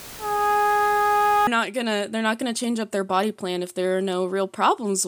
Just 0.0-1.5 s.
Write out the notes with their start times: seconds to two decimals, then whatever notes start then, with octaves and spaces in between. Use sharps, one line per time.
0.21 G#4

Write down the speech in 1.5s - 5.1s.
not gonna they're not gonna change up their body plan if there are no real problems